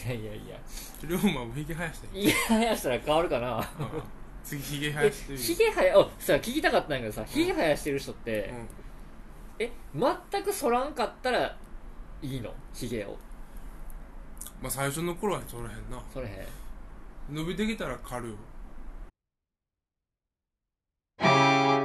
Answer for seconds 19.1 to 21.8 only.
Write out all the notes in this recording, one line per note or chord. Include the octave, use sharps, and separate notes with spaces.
C#3 E4 G4 G#5 D6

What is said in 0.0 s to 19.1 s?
いやいやいや。龍馬もヒゲ生やしてヒゲ生やしたら変わるかな。次ヒゲ生えやし。てみるヒゲ生やおさ聞きたかったんやけどさヒゲ生やしてる人って、うん。え全く剃らんかったらいいの？ヒゲを。まあ最初の頃はそらへんな。それへん伸びてきたら刈るよ。